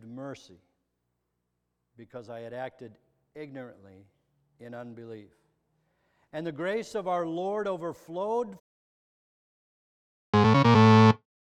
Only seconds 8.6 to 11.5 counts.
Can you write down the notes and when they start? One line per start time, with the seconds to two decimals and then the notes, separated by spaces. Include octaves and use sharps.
10.34 G#2
10.44 A2
10.54 C#3
10.64 A#2
10.75 A2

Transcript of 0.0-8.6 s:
mercy because I had acted ignorantly in unbelief. And the grace of our Lord overflowed